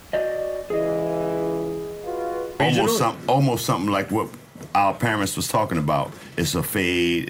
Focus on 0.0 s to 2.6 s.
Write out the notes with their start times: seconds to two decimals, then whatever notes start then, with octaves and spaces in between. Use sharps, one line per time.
0.13 F#4 D5 D#5
0.70 C#2 E3 G#4 D#5
2.04 F4 F#4 B4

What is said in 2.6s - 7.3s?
almost some almost something like what our parents was talking about. It's a fade.